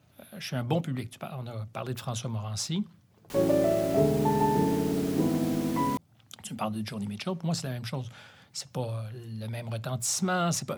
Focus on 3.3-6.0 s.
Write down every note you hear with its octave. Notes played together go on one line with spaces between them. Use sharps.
A1 A2 F#3 C#4 C#5
D5
E5
E1 D2 D3 G#3 E5
A5
A5
F#2 D3 A3 E4
G#1 G#2 E3 B3 E4
C#3 G#3 B3 B5